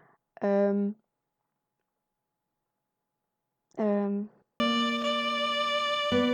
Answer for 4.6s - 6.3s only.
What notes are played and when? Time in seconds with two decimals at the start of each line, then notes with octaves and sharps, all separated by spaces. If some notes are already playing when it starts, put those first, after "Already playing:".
Already playing: A#3 D5
5.03 D5
6.12 B3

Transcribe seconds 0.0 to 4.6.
Um, um,